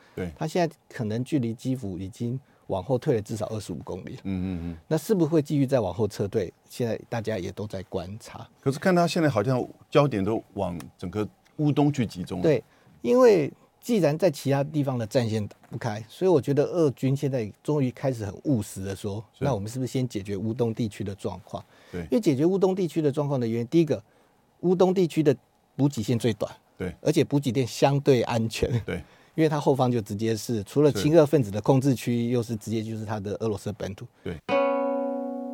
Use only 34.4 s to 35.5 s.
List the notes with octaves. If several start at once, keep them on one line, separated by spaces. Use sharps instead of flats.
B3 C#4